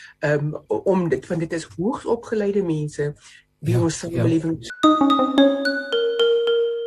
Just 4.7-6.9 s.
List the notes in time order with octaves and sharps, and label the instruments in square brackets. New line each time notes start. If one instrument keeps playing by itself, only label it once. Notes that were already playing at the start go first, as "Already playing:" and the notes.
Already playing: [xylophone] F#6
[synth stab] D#4 [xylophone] D#6
[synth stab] C#4
[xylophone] D#6
[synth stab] C4
[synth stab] C#4 [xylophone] C#5
[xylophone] F#6
A#4
A#4
A#4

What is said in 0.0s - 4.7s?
um, om dit want dit is hoogs opgeleide mense wie ja, ons samelewing ja.